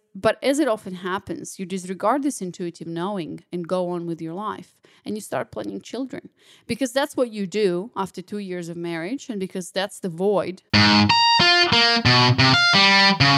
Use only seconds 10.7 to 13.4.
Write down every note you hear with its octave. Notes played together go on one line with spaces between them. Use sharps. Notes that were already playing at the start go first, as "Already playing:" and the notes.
G#2
A#5
F4
A#3
B2
C3
F5
G3
C#3